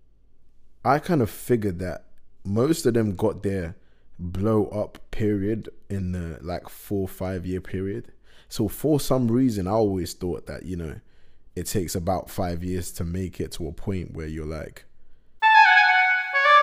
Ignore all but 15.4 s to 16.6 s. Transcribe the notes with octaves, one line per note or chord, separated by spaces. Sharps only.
A5
G#5
F#5
G#5
F#5
C#5
D5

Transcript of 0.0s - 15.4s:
I kind of figured that most of them got their blow up period in the like four five year period. So for some reason, I always thought that you know it takes about five years to make it to a point where you're like